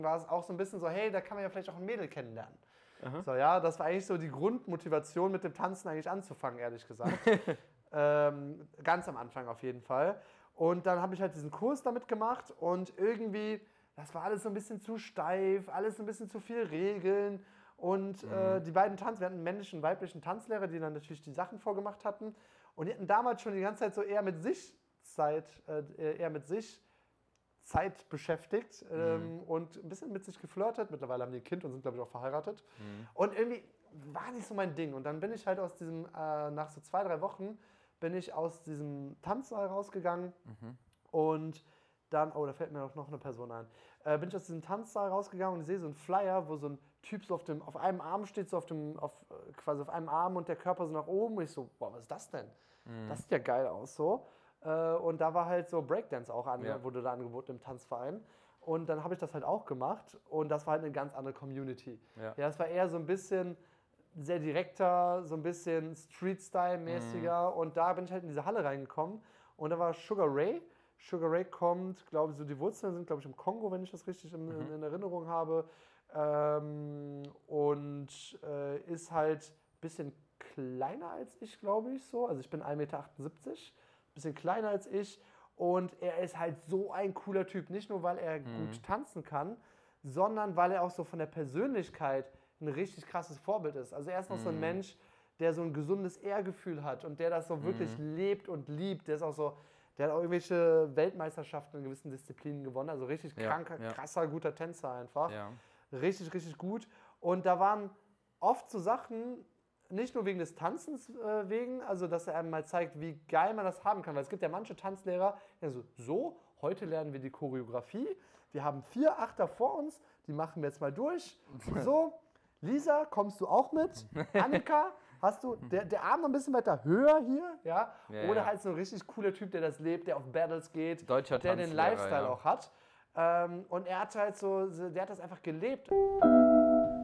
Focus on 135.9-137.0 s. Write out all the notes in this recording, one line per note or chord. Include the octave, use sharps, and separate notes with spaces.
G4
B3 D#4 E5 F5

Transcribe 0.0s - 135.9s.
war es auch so ein bisschen so, hey, da kann man ja vielleicht auch ein Mädel kennenlernen. So, ja, das war eigentlich so die Grundmotivation, mit dem Tanzen eigentlich anzufangen, ehrlich gesagt. ähm, ganz am Anfang auf jeden Fall. Und dann habe ich halt diesen Kurs damit gemacht und irgendwie, das war alles so ein bisschen zu steif, alles ein bisschen zu viel Regeln. Und äh, die beiden Tanz, wir hatten einen männlichen und weiblichen Tanzlehrer, die dann natürlich die Sachen vorgemacht hatten. Und die hatten damals schon die ganze Zeit so eher mit sich Zeit, äh, eher mit sich Zeit beschäftigt ähm, und ein bisschen mit sich geflirtet. Mittlerweile haben die ein Kind und sind, glaube ich, auch verheiratet. Und irgendwie war nicht so mein Ding. Und dann bin ich halt aus diesem, äh, nach so zwei, drei Wochen, bin ich aus diesem Tanzsaal rausgegangen und dann, oh, da fällt mir auch noch eine Person ein, äh, bin ich aus diesem Tanzsaal rausgegangen und ich sehe so einen Flyer, wo so ein Typ so auf, dem, auf einem Arm steht, so auf dem, auf, äh, quasi auf einem Arm und der Körper so nach oben und ich so, boah, was ist das denn? Das sieht ja geil aus so. Äh, und da war halt so Breakdance auch an, Ja. wurde da angeboten im Tanzverein. Und dann habe ich das halt auch gemacht und das war halt eine ganz andere Community. Ja. ja, es war eher so ein bisschen sehr direkter, so ein bisschen Street-Style-mäßiger. Und da bin ich halt in diese Halle reingekommen. Und da war Sugar Ray. Sugar Ray kommt, glaube ich, so die Wurzeln sind, glaube ich, im Kongo, wenn ich das richtig in, in, in Erinnerung habe. Ähm, und äh, ist halt ein bisschen kleiner als ich, glaube ich, so. Also ich bin 1,78 Meter, bisschen kleiner als ich. Und er ist halt so ein cooler Typ. Nicht nur, weil er gut tanzen kann, sondern weil er auch so von der Persönlichkeit ein richtig krasses Vorbild ist. Also er ist noch so ein Mensch, der so ein gesundes Ehrgefühl hat und der das so wirklich lebt und liebt. Der ist auch so, der hat auch irgendwelche Weltmeisterschaften in gewissen Disziplinen gewonnen. Also richtig Ja, kranker, ja. krasser, guter Tänzer einfach. Ja. Richtig, richtig gut. Und da waren oft so Sachen, nicht nur wegen des Tanzens äh, wegen, also dass er einem mal zeigt, wie geil man das haben kann. Weil es gibt ja manche Tanzlehrer, die so, so, heute lernen wir die Choreografie. Wir haben vier Achter vor uns, die machen wir jetzt mal durch. So, Lisa, kommst du auch mit? Annika, hast du der, der Arm noch ein bisschen weiter höher hier? Ja? Ja, Oder halt so ein richtig cooler Typ, der das lebt, der auf Battles geht, Deutscher der den Lifestyle ja. auch hat. Ähm, und er hat halt so- der hat das einfach gelebt